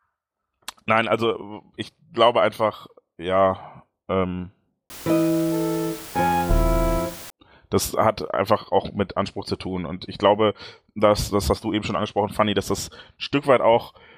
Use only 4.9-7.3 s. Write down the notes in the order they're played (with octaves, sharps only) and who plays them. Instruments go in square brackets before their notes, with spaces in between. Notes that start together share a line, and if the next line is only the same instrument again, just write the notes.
[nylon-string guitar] E3 D#5
[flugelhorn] A4
[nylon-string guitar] F2 F3 [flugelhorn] G#5
[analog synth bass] D#1 [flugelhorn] E4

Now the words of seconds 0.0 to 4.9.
Nein, also ich glaube einfach, ja, ähm,